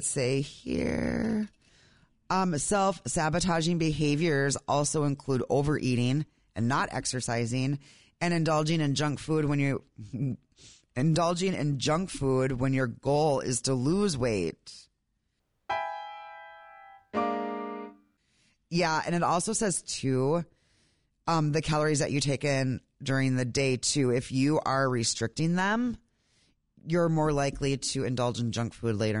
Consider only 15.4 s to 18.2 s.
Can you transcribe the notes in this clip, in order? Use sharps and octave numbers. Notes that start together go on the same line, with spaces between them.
E5 G5 G#5 B5
G#3 A#3 D4 D6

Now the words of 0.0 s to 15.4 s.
say here? Um, self sabotaging behaviors also include overeating and not exercising and indulging in junk food when you indulging in junk food when your goal is to lose weight.